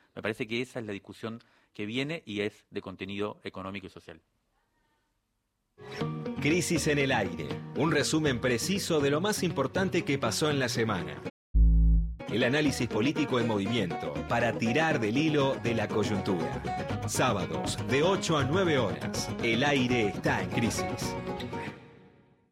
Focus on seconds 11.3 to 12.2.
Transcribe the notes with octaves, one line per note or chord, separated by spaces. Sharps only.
A1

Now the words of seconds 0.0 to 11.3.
Me parece que esa es la discusión que viene y es de contenido económico y social. Crisis en el aire. Un resumen preciso de lo más importante que pasó en la semana.